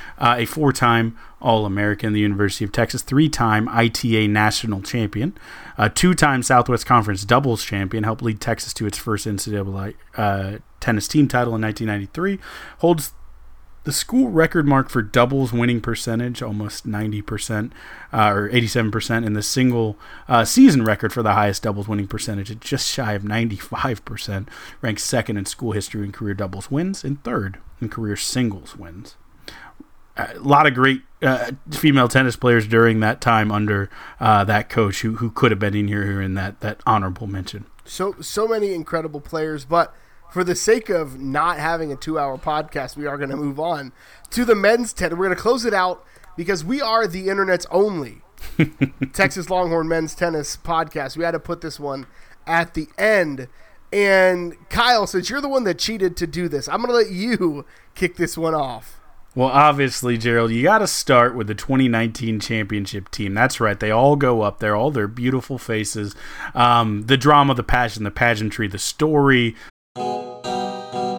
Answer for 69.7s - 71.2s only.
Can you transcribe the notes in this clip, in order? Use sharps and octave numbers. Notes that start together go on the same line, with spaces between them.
B2 G#3
B2 G3 D#4 G4
B2 G3